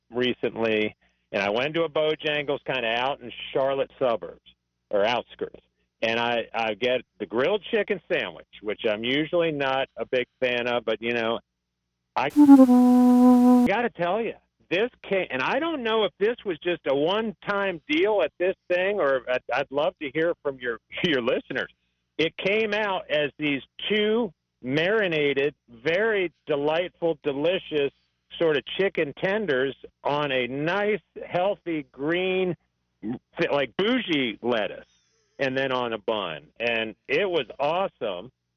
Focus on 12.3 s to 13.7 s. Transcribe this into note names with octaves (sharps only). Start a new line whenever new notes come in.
D4
C#4
C4
B3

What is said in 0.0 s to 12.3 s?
recently and I went to a Bojangles kind of out in Charlotte suburbs or outskirts, and I I get the grilled chicken sandwich, which I'm usually not a big fan of, but you know, I